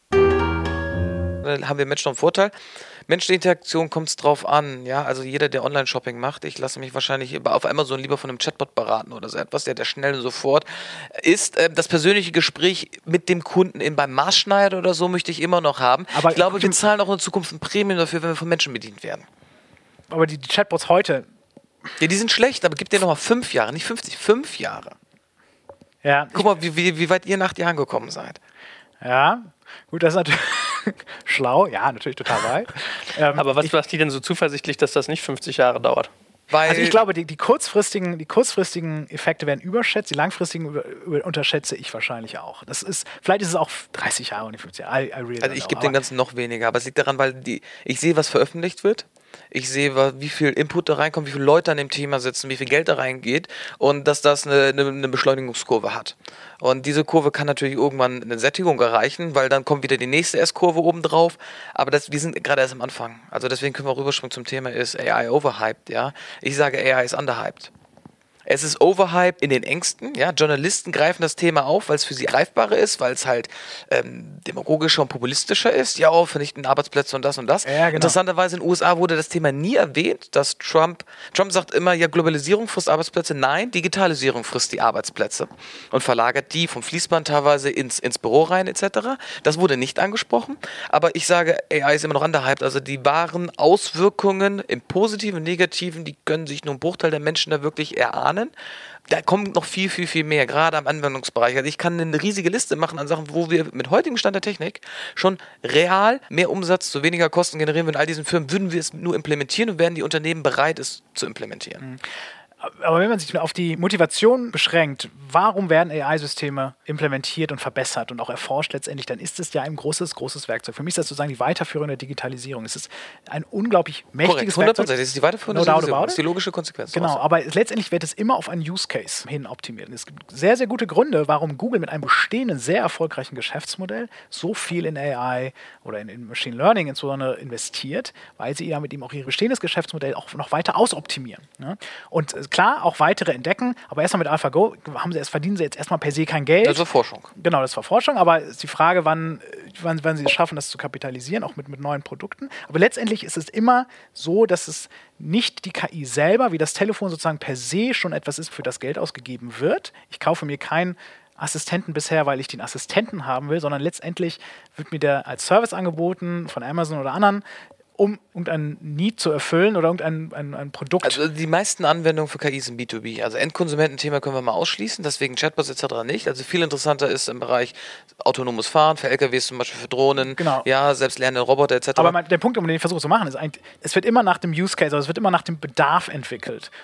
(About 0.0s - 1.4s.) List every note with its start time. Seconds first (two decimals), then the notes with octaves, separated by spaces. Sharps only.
0.12 E2 G4
0.30 C#5
0.39 A#4
0.65 C#5
0.91 F2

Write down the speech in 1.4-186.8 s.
Dann haben wir Menschen noch einen Vorteil. Menschliche Interaktion kommt es drauf an, ja. Also jeder, der Online-Shopping macht, ich lasse mich wahrscheinlich auf Amazon lieber von einem Chatbot beraten oder so etwas, der, der schnell und sofort ist. Äh, das persönliche Gespräch mit dem Kunden in, beim Maßschneider oder so möchte ich immer noch haben. Aber ich glaube, wir zahlen auch in Zukunft ein Premium dafür, wenn wir von Menschen bedient werden. aber die Chatbots heute, Ja, die sind schlecht, aber gib dir noch mal fünf Jahre, nicht 50, fünf Jahre. ja, Guck mal, wie, wie, wie weit ihr nach Jahren gekommen seid. ja, gut, das ist natürlich schlau, ja, natürlich total weit. Ähm, Aber was macht die denn so zuversichtlich, dass das nicht 50 Jahre dauert? Weil also ich glaube, die, die, kurzfristigen, die kurzfristigen Effekte werden überschätzt, die langfristigen über, über, unterschätze ich wahrscheinlich auch. Das ist, vielleicht ist es auch 30 Jahre und nicht 50 Jahre. I, I really Also ich gebe den Aber- ganzen noch weniger, aber es liegt daran, weil die, ich sehe, was veröffentlicht wird. Ich sehe, wie viel Input da reinkommt, wie viele Leute an dem Thema sitzen, wie viel Geld da reingeht und dass das eine, eine, eine Beschleunigungskurve hat. Und diese Kurve kann natürlich irgendwann eine Sättigung erreichen, weil dann kommt wieder die nächste S-Kurve oben drauf. Aber das, wir sind gerade erst am Anfang. Also deswegen können wir rüberspringen zum Thema, ist AI overhyped, ja. Ich sage, AI ist underhyped. Es ist overhyped in den Ängsten. Ja? Journalisten greifen das Thema auf, weil es für sie greifbarer ist, weil es halt ähm, demagogischer und populistischer ist. Ja, oh, vernichten Arbeitsplätze und das und das. Ja, genau. Interessanterweise in den USA wurde das Thema nie erwähnt, dass Trump, Trump sagt immer, ja, Globalisierung frisst Arbeitsplätze. Nein, Digitalisierung frisst die Arbeitsplätze und verlagert die vom Fließband teilweise ins, ins Büro rein etc. Das wurde nicht angesprochen. Aber ich sage, AI ist immer noch underhyped. Also die wahren Auswirkungen im Positiven und Negativen, die können sich nur ein Bruchteil der Menschen da wirklich erahnen. Da kommt noch viel, viel, viel mehr, gerade am Anwendungsbereich. Also ich kann eine riesige Liste machen an Sachen, wo wir mit heutigem Stand der Technik schon real mehr Umsatz zu weniger Kosten generieren würden. In all diesen Firmen würden wir es nur implementieren und wären die Unternehmen bereit, es zu implementieren. Aber wenn man sich auf die Motivation beschränkt, warum werden AI-Systeme implementiert und verbessert und auch erforscht letztendlich, dann ist es ja ein großes, großes Werkzeug. Für mich ist das sozusagen die Weiterführung der Digitalisierung. Es ist ein unglaublich Korrekt, mächtiges 100 Werkzeug. Das ist die weiterführende No Digitalisierung. about Das ist die logische Konsequenz. Genau, aber letztendlich wird es immer auf einen Use Case hin optimiert. Es gibt sehr, sehr gute Gründe, warum Google mit einem bestehenden, sehr erfolgreichen Geschäftsmodell so viel in AI oder in, in Machine Learning insbesondere investiert, weil sie ja mit ihm auch ihr bestehendes Geschäftsmodell auch noch weiter ausoptimieren. Ne? Und äh, klar, auch weitere entdecken, aber erstmal mit AlphaGo haben sie erst, verdienen sie jetzt erstmal per se kein Geld. Das war Forschung. Genau, das war Forschung, aber ist die Frage, wann, wann, wann sie es schaffen, das zu kapitalisieren, auch mit, mit neuen Produkten. Aber letztendlich ist es immer so, dass es nicht die KI selber, wie das Telefon sozusagen per se schon etwas ist, für das Geld ausgegeben wird. Ich kaufe mir keinen Assistenten bisher, weil ich den Assistenten haben will, sondern letztendlich wird mir der als Service angeboten von Amazon oder anderen, um irgendein Need zu erfüllen oder irgendein ein, ein Produkt. Also die meisten Anwendungen für KI sind B2B. Also Endkonsumententhema können wir mal ausschließen, deswegen Chatbots etc. nicht. Also viel interessanter ist im Bereich autonomes Fahren, für LKWs zum Beispiel, für Drohnen, Genau. ja, selbstlernende Roboter etc. Aber mein, der Punkt, um den ich versuche zu machen, ist eigentlich, es wird immer nach dem Use Case, also es wird immer nach dem Bedarf entwickelt.